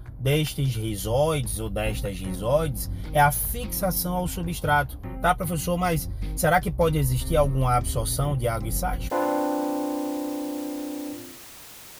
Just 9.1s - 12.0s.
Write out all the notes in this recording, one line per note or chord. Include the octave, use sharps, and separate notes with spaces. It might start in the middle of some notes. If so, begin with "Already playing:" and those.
C4 D4 F4 B4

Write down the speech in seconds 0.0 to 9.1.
destes rizoides ou destas rizoides é a fixação ao substrato. Tá, professor? Mas será que pode existir alguma absorção de água e sais?